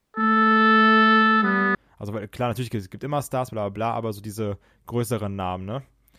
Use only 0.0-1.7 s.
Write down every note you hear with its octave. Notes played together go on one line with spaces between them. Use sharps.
A3 A4
G3 B3